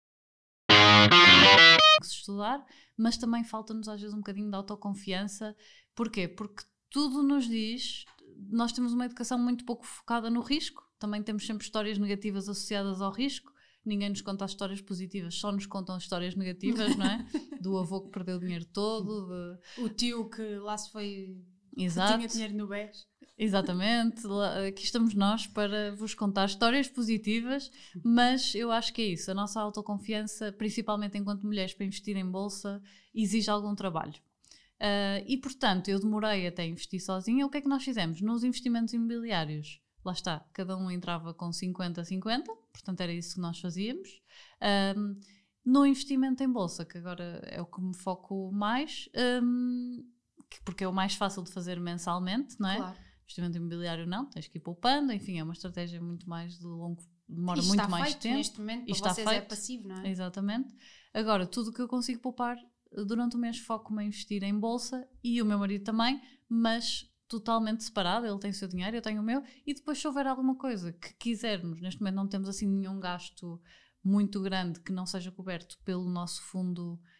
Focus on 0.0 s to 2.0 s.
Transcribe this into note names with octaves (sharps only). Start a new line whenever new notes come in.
G#2 G#3
F3
F#2 F4
G3 B4
B4 E5
D#5